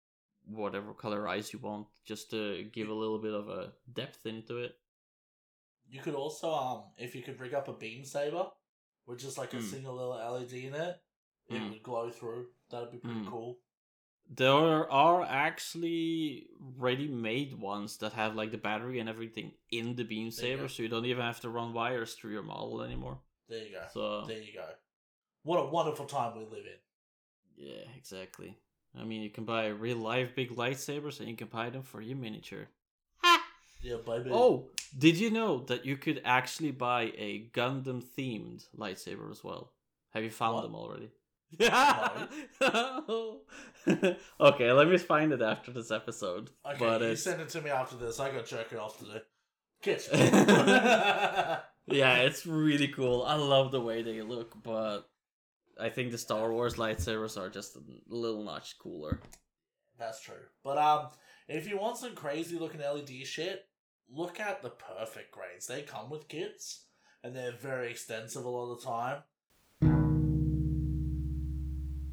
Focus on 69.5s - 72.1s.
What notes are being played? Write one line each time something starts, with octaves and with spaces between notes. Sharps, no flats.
C#2 B2 D#3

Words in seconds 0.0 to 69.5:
whatever color eyes you want, just to give a little bit of a depth into it. You could also, um, if you could rig up a beam saber, with just like a Mm. single little LED in it, it Mm. would glow through. That'd be pretty Mm. cool. There are actually ready-made ones that have like the battery and everything in the beam There you saber, so you don't even have to run wires through your model anymore. There you go. So There you go. What a wonderful time we live in. yeah, exactly. I mean, you can buy real life big lightsabers, and you can buy them for your miniature. Yeah, baby. Oh, did you know that you could actually buy a Gundam themed lightsaber as well? Have you found What? them already? okay, let me find it after this episode. okay, but you it's send it to me after this. I got jerking off to do. Kiss. yeah, it's really cool. I love the way they look, but I think the Star Wars lightsabers are just a little notch cooler. That's true. But um, if you want some crazy looking LED shit, look at the perfect grades. They come with kits, and they're very extensive a lot of the time.